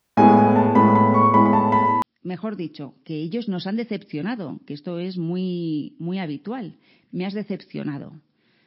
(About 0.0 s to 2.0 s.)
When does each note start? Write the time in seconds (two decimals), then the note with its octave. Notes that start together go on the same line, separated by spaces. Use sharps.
0.17 A2 G#3 B3 G#5
0.37 G#5
0.56 A5
0.75 A2 G#3 B3 B5
0.95 B5
1.14 C#6
1.34 A2 G#3 B3 B5
1.46 B5
1.53 A5
1.72 B5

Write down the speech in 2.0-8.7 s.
Mejor dicho, que ellos nos han decepcionado, que esto es muy, muy habitual. Me has decepcionado.